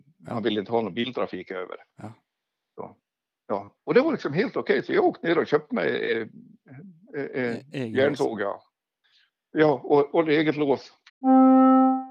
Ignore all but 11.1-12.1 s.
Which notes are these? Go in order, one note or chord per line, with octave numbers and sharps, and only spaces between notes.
C4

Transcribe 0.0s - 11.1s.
han ville inte ha någon biltrafik över. Ja. Ja. Och det var liksom helt okej, okay. så jag åkte ner och köpte mig eh, eh, eh järnsåg. Ja, ja och, och eget lås.